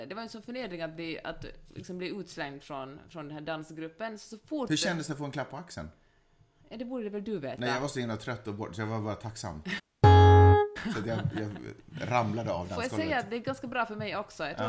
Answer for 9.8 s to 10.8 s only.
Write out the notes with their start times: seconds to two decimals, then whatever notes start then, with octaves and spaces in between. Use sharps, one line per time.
10.04 F#2 G#4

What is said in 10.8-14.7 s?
Så jag, jag ramlade av Får jag dansgolvet. säga att det är ganska bra för mig också. Jag tror Ja.